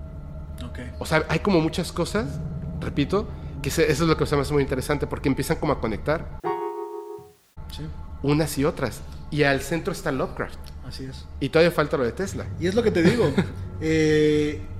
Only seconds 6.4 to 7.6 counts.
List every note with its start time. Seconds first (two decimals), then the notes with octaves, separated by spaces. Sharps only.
6.44 F4 G4 G#4 F#5 A#5 C#6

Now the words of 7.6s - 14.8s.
Sí, unas y otras. Y al centro está Lovecraft. así es. Y todavía falta lo de Tesla. Y es lo que te digo. Eh,